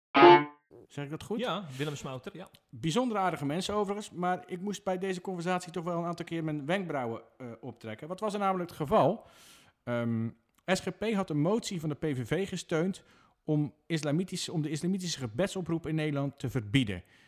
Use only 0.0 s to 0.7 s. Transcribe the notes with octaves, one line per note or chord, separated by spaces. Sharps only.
C#3
D3 F4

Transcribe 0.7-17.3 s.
Zeg ik dat goed? Ja, Willem Smouter, ja. Bijzonder aardige mensen overigens, maar ik moest bij deze conversatie toch wel een aantal keer mijn wenkbrauwen optrekken. Wat was er namelijk het geval? Ehm, SGP had een motie van de PVV gesteund om, islamitisch, om de islamitische gebedsoproep in Nederland te verbieden.